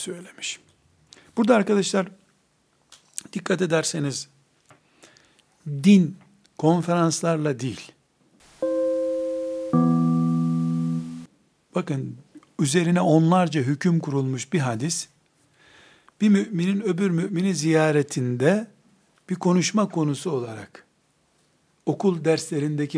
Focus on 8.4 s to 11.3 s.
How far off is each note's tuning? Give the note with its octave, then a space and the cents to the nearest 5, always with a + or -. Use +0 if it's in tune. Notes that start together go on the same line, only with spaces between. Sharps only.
E4 -30 C5 +0
E3 +0 B3 +0 D6 +0